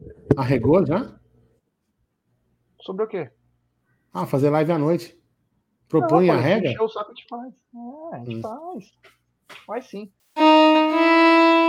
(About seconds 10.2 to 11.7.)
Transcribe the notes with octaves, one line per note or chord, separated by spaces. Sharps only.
D#4
E4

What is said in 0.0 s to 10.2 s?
Arregou já? Sobre o quê? Ah, fazer live à noite. Propõe Não, a regra? encher o saco, a gente faz. É, a gente Hum. faz. Faz sim.